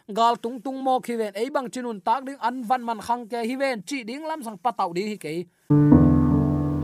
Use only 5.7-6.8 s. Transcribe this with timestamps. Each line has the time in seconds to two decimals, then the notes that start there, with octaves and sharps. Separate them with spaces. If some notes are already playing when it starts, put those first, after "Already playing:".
Already playing: D3
5.92 E2
6.31 D3